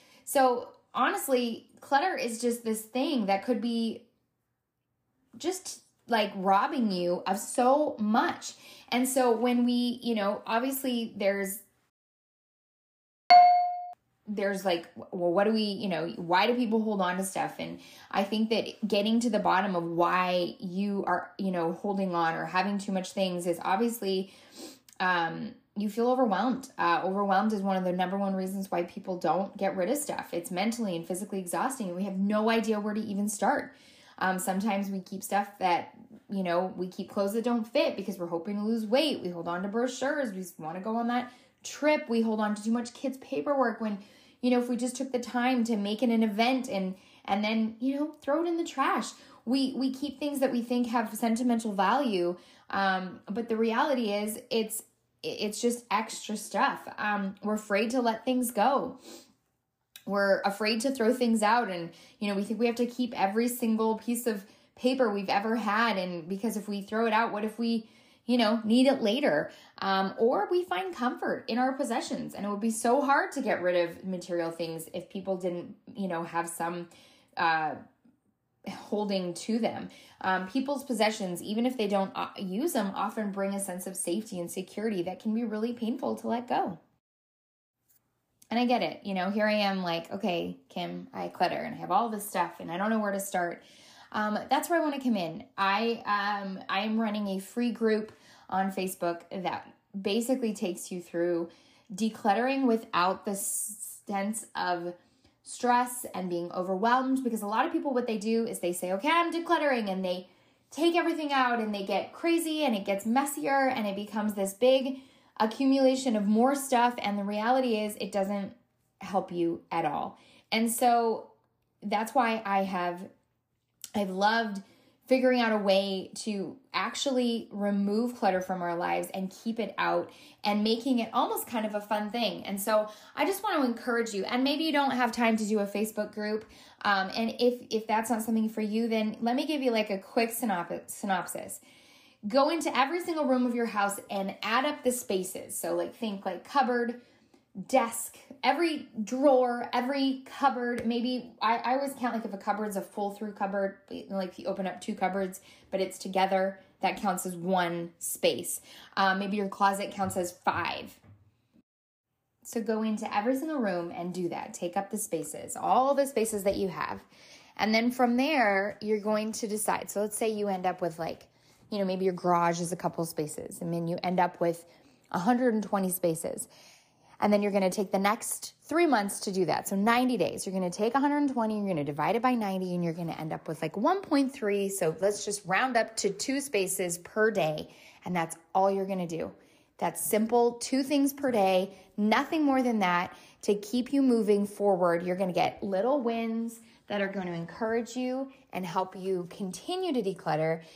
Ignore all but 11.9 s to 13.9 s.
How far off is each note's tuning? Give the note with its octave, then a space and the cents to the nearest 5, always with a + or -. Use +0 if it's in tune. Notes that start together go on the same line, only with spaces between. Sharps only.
F5 +35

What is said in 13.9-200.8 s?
there's like well what do we you know why do people hold on to stuff and i think that getting to the bottom of why you are you know holding on or having too much things is obviously um you feel overwhelmed uh, overwhelmed is one of the number one reasons why people don't get rid of stuff it's mentally and physically exhausting and we have no idea where to even start um, sometimes we keep stuff that you know, we keep clothes that don't fit because we're hoping to lose weight. We hold on to brochures. We want to go on that trip. We hold on to too much kids' paperwork when, you know, if we just took the time to make it an event and and then, you know, throw it in the trash. We we keep things that we think have sentimental value. Um, but the reality is it's it's just extra stuff. Um, we're afraid to let things go we're afraid to throw things out and you know we think we have to keep every single piece of paper we've ever had. And because if we throw it out, what if we, you know, need it later? Um, or we find comfort in our possessions. And it would be so hard to get rid of material things if people didn't, you know, have some, uh, holding to them. Um, people's possessions, even if they don't uh, use them, often bring a sense of safety and security that can be really painful to let go. And I get it. You know, here I am like, okay, Kim, I clutter and I have all this stuff and I don't know where to start um, that's where I want to come in. I um, I am running a free group on Facebook that basically takes you through decluttering without the sense of stress and being overwhelmed because a lot of people what they do is they say okay i'm decluttering and they take everything out and they get crazy and it gets messier and it becomes this big accumulation of more stuff. And the reality is it doesn't help you at all. And so that's why i have I've loved figuring out a way to actually remove clutter from our lives and keep it out and making it almost kind of a fun thing. And so I just want to encourage you. And maybe you don't have time to do a Facebook group. Um, and if if that's not something for you, then let me give you like a quick synopsis. Go into every single room of your house and add up the spaces. So like think like cupboard, desk, every drawer, every cupboard. Maybe I, I always count like if a cupboard's a full through cupboard, like if you open up two cupboards, but it's together, that counts as one space. Um, maybe your closet counts as five. So go into every single room and do that. Take up the spaces, all the spaces that you have. And then from there, you're going to decide. So let's say you end up with like, you know, maybe your garage is a couple spaces and then you end up with 120 spaces. And then you're going to take the next three months to do that. So 90 days. You're going to take 120, you're going to divide it by 90, and you're going to end up with like 1.3. So let's just round up to two spaces per day. And that's all you're going to do. That's simple, two things per day, nothing more than that to keep you moving forward. You're going to get little wins that are going to encourage you and help you continue to declutter.